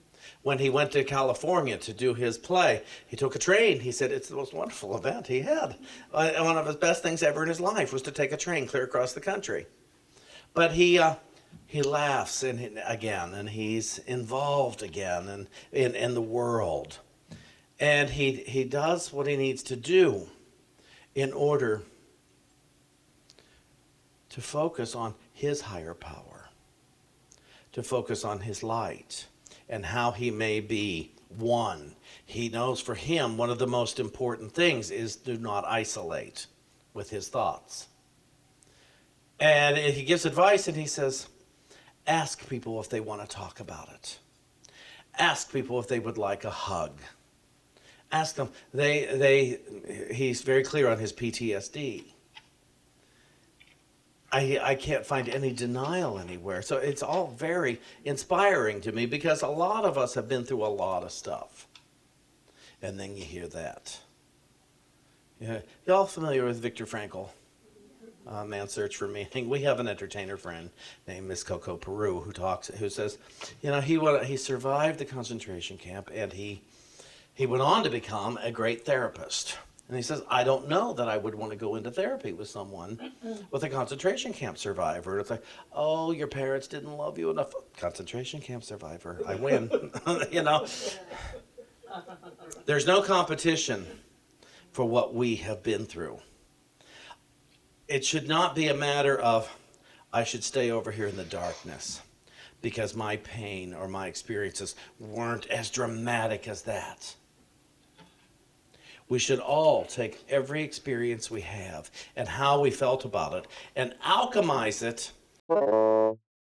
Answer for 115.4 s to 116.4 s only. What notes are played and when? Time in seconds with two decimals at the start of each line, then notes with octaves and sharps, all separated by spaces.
115.50 E3
115.55 G#3
115.61 C#3
115.66 G#2
115.72 A2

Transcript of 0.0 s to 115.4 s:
when he went to California to do his play. He took a train. He said it's the most wonderful event he had. Uh, one of his best things ever in his life was to take a train clear across the country. But he uh, he laughs and again, and he's involved again in, in, in the world. And he, he does what he needs to do in order to focus on his higher power, to focus on his light and how he may be one. He knows for him one of the most important things is do not isolate with his thoughts. And he gives advice and he says, ask people if they want to talk about it. Ask people if they would like a hug. Ask them. They, they, he's very clear on his PTSD. I, I can't find any denial anywhere. So it's all very inspiring to me because a lot of us have been through a lot of stuff. And then you hear that. Yeah. Y'all familiar with Viktor Frankl? Uh, Man's Search for Meaning. We have an entertainer friend named Miss Coco Peru who talks, who says, you know, he he survived the concentration camp and he he went on to become a great therapist. And he says, I don't know that I would want to go into therapy with someone with a concentration camp survivor. It's like, oh, your parents didn't love you enough. Concentration camp survivor, I win. you know? There's no competition for what we have been through. It should not be a matter of, I should stay over here in the darkness because my pain or my experiences weren't as dramatic as that. We should all take every experience we have and how we felt about it and alchemize it